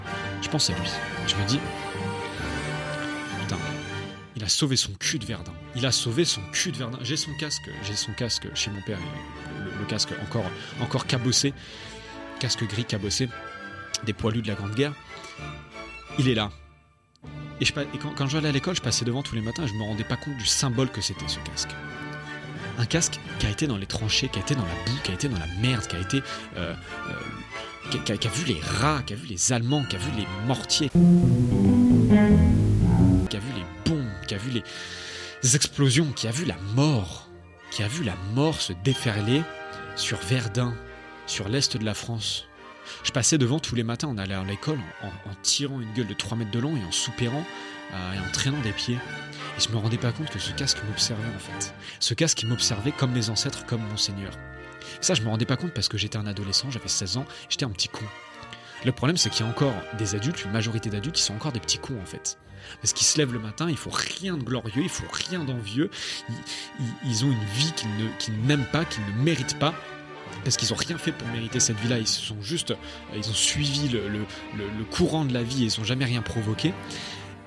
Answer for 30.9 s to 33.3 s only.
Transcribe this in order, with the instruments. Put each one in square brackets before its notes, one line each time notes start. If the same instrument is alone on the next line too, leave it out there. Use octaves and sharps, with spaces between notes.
[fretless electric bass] F3
B2
B2
G2
B3
A1
G#3
E2
G#1
A#1
F#2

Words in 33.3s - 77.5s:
qui a vu les bombes, qui a vu les explosions, qui a vu la mort, qui a vu la mort se déferler sur Verdun, sur l'est de la France, je passais devant tous les matins, on allait à l'école en, en, tirant une gueule de 3 mètres de long et en soupirant euh, et en traînant des pieds. Et je me rendais pas compte que ce casque m'observait en fait. Ce casque m'observait comme mes ancêtres, comme mon Seigneur. Ça, je me rendais pas compte parce que j'étais un adolescent, j'avais 16 ans, j'étais un petit con. Le problème, c'est qu'il y a encore des adultes, une majorité d'adultes, qui sont encore des petits cons en fait. Parce qu'ils se lèvent le matin, il faut rien de glorieux, il faut rien d'envieux. Ils, ont une vie qu'ils n'aiment pas, qu'ils ne méritent pas, parce qu'ils ont rien fait pour mériter cette vie-là, ils sont juste, ils ont suivi le, courant de la vie et ils ont jamais rien provoqué.